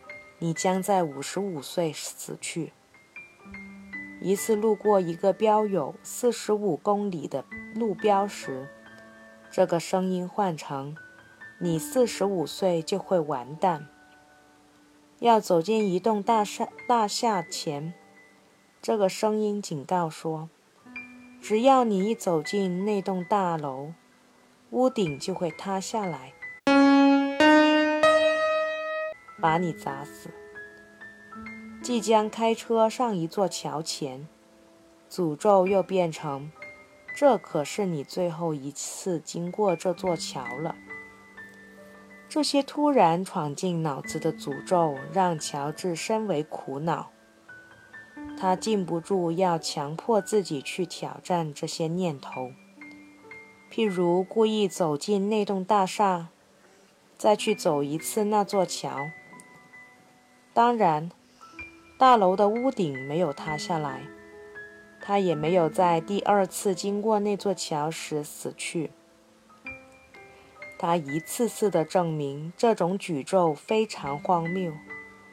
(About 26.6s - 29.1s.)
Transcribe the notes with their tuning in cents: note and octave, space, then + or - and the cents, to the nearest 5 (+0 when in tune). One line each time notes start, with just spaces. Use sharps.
C#4 +0
D#4 -35
D#5 +10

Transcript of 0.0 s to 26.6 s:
：“你将在五十五岁死去。”一次路过一个标有四十五公里的路标时，这个声音换成：“你四十五岁就会完蛋。”要走进一栋大厦大厦前，这个声音警告说：“只要你一走进那栋大楼，屋顶就会塌下来，